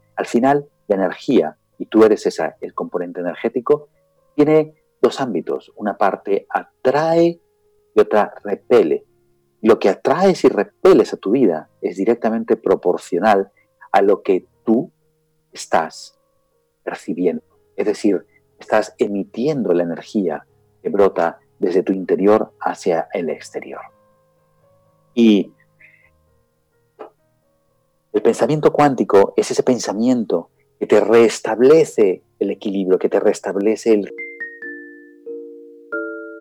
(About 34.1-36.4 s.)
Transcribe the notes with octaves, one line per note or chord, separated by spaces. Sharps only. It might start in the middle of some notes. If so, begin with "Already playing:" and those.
Already playing: D4 F4 A#4
C7
A#6
D4 F4 A#4 A6
D4 F4 A#4
E4 A4 D5 F6